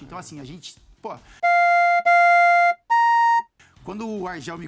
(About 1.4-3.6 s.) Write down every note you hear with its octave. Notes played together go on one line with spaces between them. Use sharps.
F5
F5
A#5